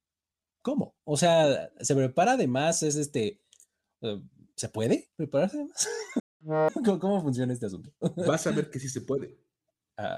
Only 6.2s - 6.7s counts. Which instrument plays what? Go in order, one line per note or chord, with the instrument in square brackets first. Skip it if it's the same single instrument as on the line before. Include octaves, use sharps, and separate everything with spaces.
[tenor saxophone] D#3